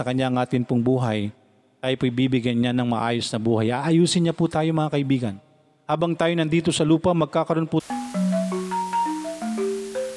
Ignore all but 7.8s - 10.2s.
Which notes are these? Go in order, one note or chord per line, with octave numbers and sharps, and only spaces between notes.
B3
F#3
E5
F#4
A#5
A#5
D#4
E5
A3
G4
C5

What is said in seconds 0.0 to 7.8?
kanya ang ating pong buhay, tayo po'y bibigyan niya ng maayos na buhay. Aayusin niya po tayo mga kaibigan. Habang tayo nandito sa lupa, magkakaroon po